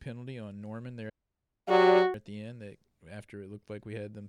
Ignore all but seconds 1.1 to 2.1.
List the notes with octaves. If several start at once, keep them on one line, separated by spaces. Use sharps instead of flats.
F#3 F#4 G4 D5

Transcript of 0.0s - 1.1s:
penalty on Norman there